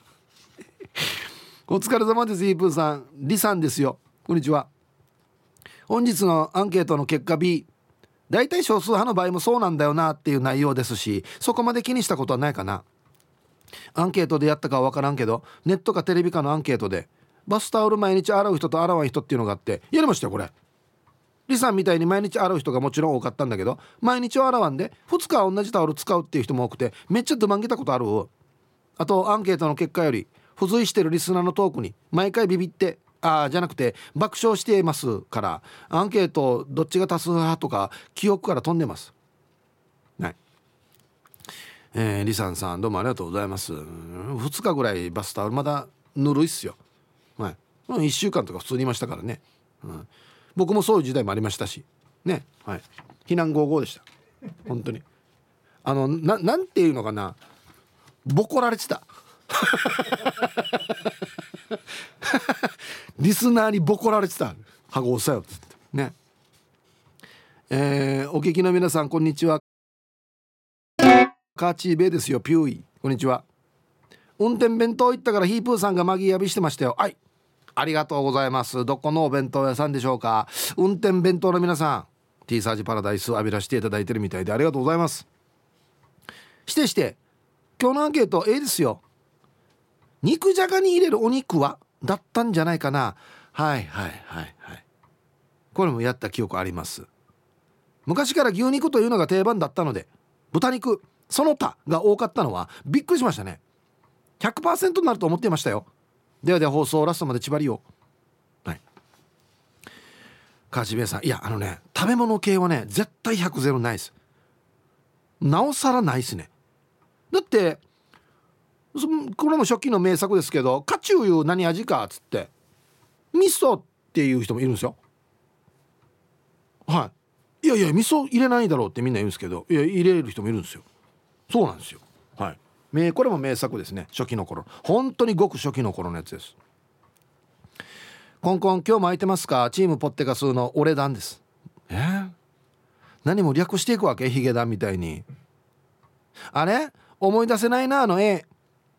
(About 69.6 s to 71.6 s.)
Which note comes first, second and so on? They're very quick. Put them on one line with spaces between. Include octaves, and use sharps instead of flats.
E4 C4 F#4 B3